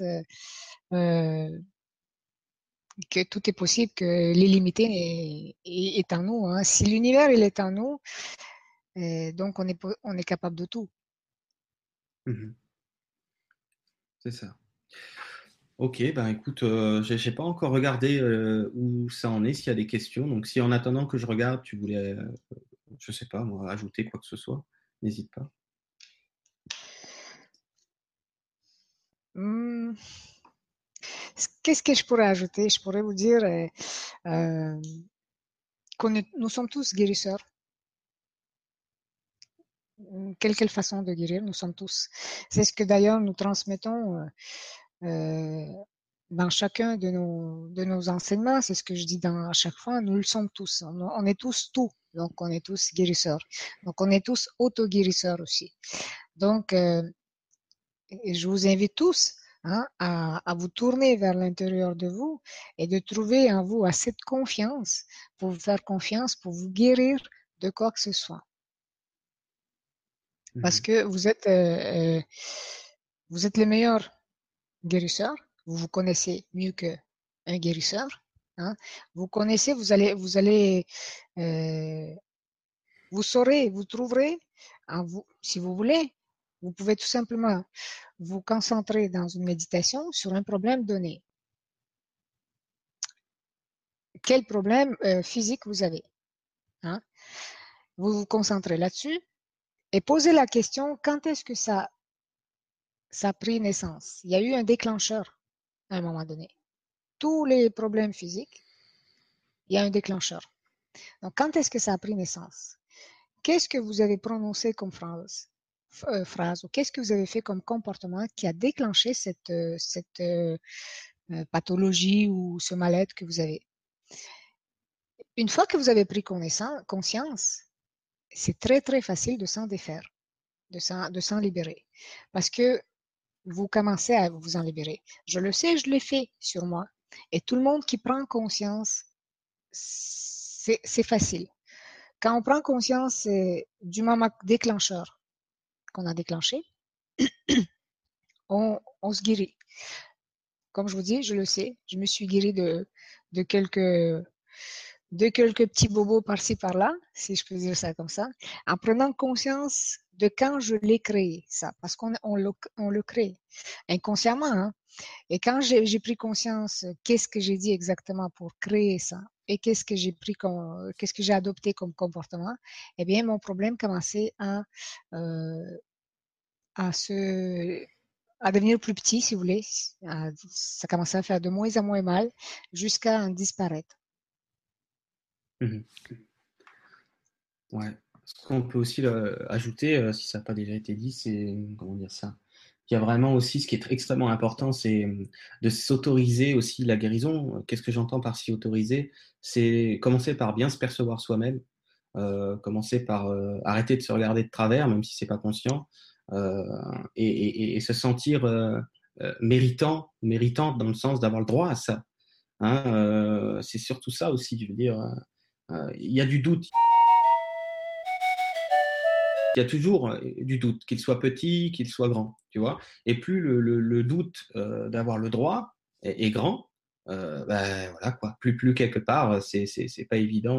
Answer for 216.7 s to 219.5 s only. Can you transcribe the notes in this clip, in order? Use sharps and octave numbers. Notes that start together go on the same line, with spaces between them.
G5 A#5
F#5
F#5
E5
F#5
F#5
F#5
E5
D5 F#5
E5
C#5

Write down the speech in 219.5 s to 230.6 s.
il y a toujours euh, du doute, qu'il soit petit, qu'il soit grand, tu vois. Et plus le, le, doute euh, d'avoir le droit est, grand, ben voilà quoi. Plus plus quelque part, c'est c'est pas évident